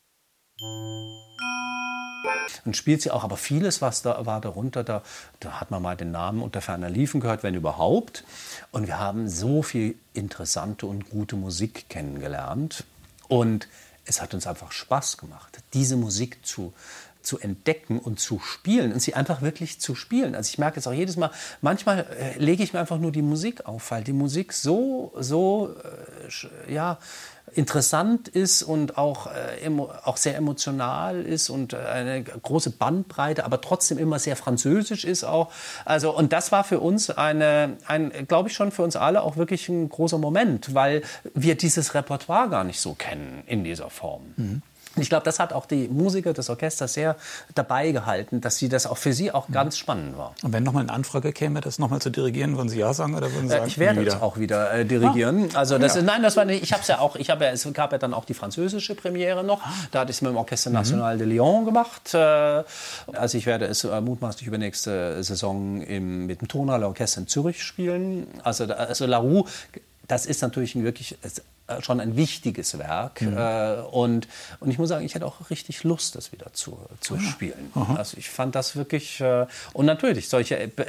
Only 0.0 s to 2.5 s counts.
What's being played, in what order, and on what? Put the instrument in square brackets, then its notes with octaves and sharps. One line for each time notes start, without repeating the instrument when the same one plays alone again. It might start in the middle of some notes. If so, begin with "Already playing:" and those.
[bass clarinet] A2 [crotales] G7
[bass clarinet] B3 [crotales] F6 D#7
[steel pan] A4 C5 A5 [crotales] D7 D#7